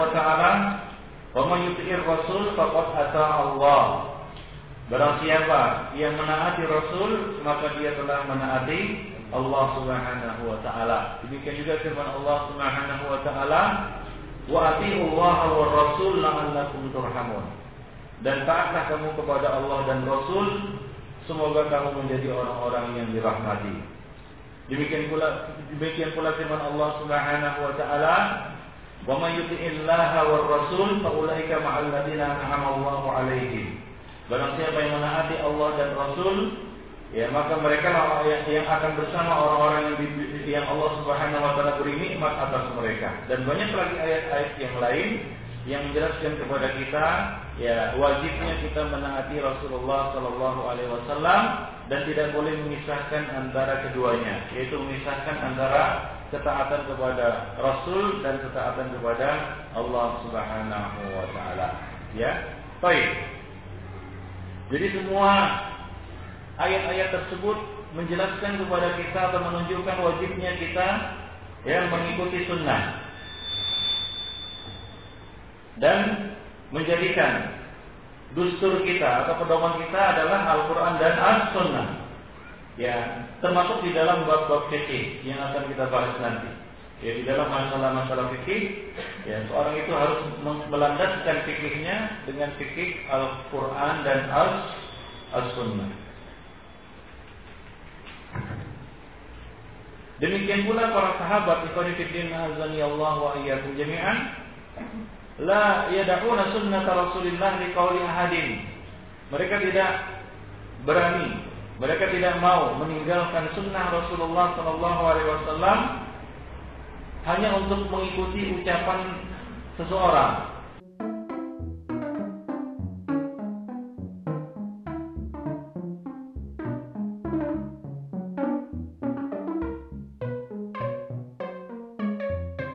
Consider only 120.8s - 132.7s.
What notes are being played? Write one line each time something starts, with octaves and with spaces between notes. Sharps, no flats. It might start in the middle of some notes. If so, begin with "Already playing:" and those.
Already playing: F#3
A3 E4
C4 E4
E2
B2 D#4
D4
G3 D#4
C4 D4
F#2
D#3 C#4
G#3
B3
F#2
D#3 C4
G#3
D2 E4
D2
D4
D3 D#4
F3
C4
C#2
D#4
B2 D4
G#3
C#2 E4
D#4
D4
D#4
C#2
C#3
F#3
C#4
B3 D4
E2
B2 C#4
C#4
G3 D4
E4
C#2 A#4
C#2
B2 B4
G#3
C5
B2 C#5
B2
F#3 C5
A#3
G#3 C#5
C#5
F2
C3 C5